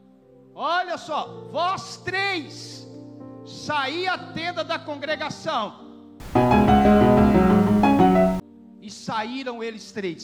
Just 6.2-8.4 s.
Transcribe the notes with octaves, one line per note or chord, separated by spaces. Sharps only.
B2 G#5
C#2 G#5
C#2 F#5
G#3
B2
C#2
F#3
G#2
G#2
C#4 G#5
F#3 F#5
E5